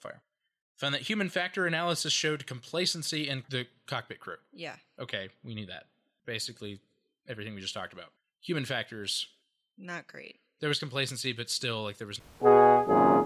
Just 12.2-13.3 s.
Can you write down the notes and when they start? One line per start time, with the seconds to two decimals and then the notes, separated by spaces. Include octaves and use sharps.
12.43 B2 F#4 G#4
12.87 G#1 F#2 A#2 C#3 G#4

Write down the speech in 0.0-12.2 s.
fire. Found that human factor analysis showed complacency in the cockpit crew. Yeah. Okay, we knew that. Basically, everything we just talked about. Human factors, Not great. there was complacency, but still, like, there was